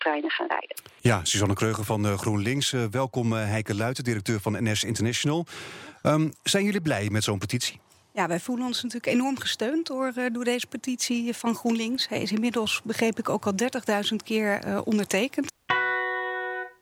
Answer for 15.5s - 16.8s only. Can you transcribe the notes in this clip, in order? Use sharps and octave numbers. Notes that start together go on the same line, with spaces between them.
F#4 B4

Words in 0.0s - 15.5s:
treinen gaan rijden. Ja, Suzanne Kreuger van uh, GroenLinks. Uh, welkom Heike Luiten, directeur van NS International. Um, zijn jullie blij met zo'n petitie? Ja, wij voelen ons natuurlijk enorm gesteund door, uh, door deze petitie van GroenLinks. Hij is inmiddels, begreep ik, ook al 30.000 keer uh, ondertekend.